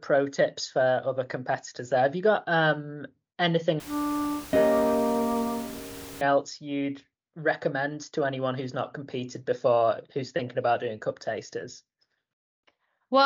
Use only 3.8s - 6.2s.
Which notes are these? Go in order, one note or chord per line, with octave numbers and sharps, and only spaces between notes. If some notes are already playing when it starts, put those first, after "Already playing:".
D4
A#3 C#4 G4 A#4 D#5